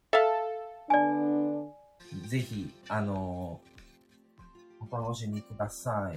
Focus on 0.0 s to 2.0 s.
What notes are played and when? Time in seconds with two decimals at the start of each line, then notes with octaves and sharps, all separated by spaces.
0.13 A4 E5 F5
0.90 D3 B3 D4 D5 G#5